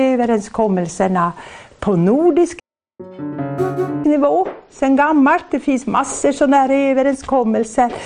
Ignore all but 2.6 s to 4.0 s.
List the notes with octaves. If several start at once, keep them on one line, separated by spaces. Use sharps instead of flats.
F#3
D3
D3
C#3
C#3 F#4
F#4
D3